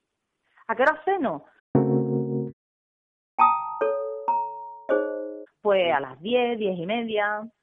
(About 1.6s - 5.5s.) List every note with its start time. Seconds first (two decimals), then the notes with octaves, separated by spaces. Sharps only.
1.75 C#3 A3 C4 C#4 F#4 A#4
3.39 G5 A5 A#5 D#6
3.81 A4 C#5
4.28 A#5
4.89 D#4 G#4 C5 C#5 D#5